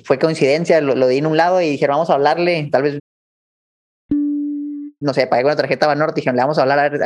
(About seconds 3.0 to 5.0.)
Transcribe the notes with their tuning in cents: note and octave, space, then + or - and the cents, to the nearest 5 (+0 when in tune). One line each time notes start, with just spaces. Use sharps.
D4 -15